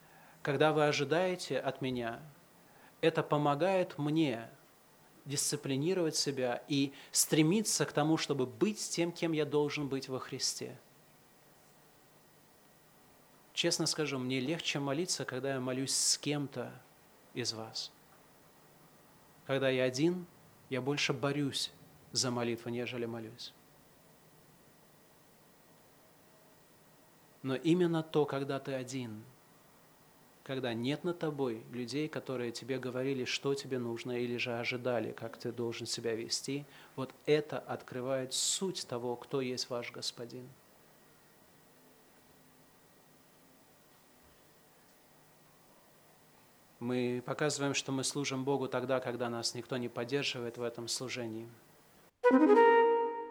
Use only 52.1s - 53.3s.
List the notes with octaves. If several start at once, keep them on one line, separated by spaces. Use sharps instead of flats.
B4
C4
D#4
G#4
A#4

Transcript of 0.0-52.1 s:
когда вы ожидаете от меня, это помогает мне дисциплинировать себя и стремиться к тому, чтобы быть тем, кем я должен быть во Христе. Честно скажу, мне легче молиться, когда я молюсь с кем-то из вас. Когда я один, я больше борюсь за молитву, нежели молюсь. Но именно то, когда ты один– когда нет над тобой людей, которые тебе говорили, что тебе нужно, или же ожидали, как ты должен себя вести, вот это открывает суть того, кто есть ваш Господин. Мы показываем, что мы служим Богу тогда, когда нас никто не поддерживает в этом служении.